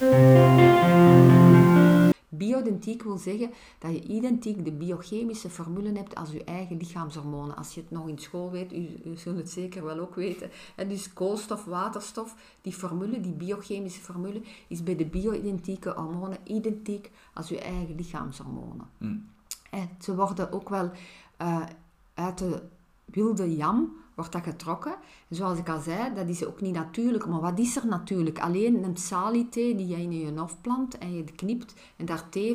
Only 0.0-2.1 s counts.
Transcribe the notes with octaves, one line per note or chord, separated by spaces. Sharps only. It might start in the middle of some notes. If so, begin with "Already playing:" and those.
Already playing: C4
C3
F4
F4
F3
C3
F3
F3
D4